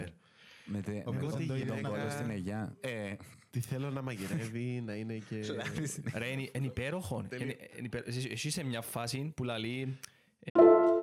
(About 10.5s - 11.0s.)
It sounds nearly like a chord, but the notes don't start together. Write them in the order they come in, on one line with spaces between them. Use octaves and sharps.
F4 E5 A4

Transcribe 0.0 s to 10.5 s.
ever. Με τε- με Όπως τον- το με τον γυναίκα- κόλλο στην Αιγιά. Ε, Τι θέλω να μαγειρεύει, να είναι και... Ρε, είναι είναι υπέροχο. Είναι- είναι υπέρ- εσύ- Εσύ είσαι σε μια φάση που λαλεί ε, ε,